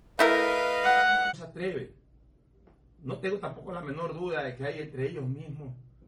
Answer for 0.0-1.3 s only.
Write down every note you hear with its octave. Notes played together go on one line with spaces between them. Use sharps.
A3 E4 A#4 B4 D#5 F5
F#5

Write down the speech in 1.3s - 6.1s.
se atreven. No tengo tampoco la menor duda de que hay entre ellos mismos